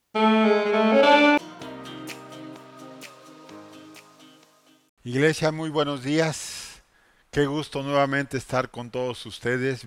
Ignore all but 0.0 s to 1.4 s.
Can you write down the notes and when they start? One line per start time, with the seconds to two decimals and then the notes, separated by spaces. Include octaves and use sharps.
0.15 A3
0.44 G#3
0.65 G#3
0.73 A3
0.92 C#4
1.02 D4